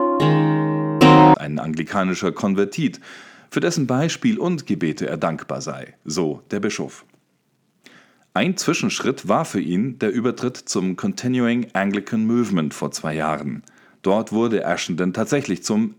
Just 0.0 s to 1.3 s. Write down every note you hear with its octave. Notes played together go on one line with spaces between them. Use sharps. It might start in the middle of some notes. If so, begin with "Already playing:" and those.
Already playing: C#4 D#4 F4
D#3 G#3
D#3 F#3 A#3 C4 D#4